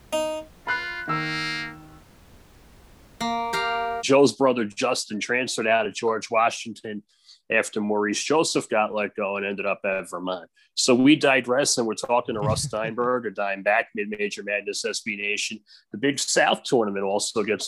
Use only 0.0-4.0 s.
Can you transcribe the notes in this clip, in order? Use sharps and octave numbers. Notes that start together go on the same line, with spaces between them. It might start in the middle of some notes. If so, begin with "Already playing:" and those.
D#4
F4 B5 F#6 C7
D#3 A#3 E6
A#3
G4 A#4 F5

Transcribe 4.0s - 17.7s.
Joe's brother Justin transferred out of George Washington after Maurice Joseph got let go and ended up at Vermont. So we digress and we're talking to Russ Steinberg, a dime back mid-major madness SB Nation. The Big South tournament also gets